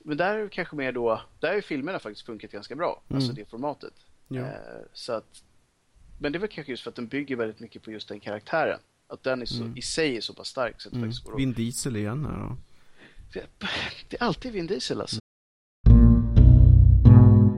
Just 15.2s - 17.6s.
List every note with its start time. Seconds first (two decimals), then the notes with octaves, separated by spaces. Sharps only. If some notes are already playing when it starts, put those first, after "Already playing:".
15.86 A1 A#2
16.36 F#1 B1
17.05 G#2 B2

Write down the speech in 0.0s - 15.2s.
Men där är kanske mer då, där har filmerna faktiskt funkat ganska bra. Mm. Alltså det formatet. Ja. Eh, så att, men det är väl kanske just för att den bygger väldigt mycket på just den karaktären. Att den är så, Mm. i sig är så pass stark så att det Mm. faktiskt går att... Vin Diesel igen här då. Det är alltid Vin Diesel alltså.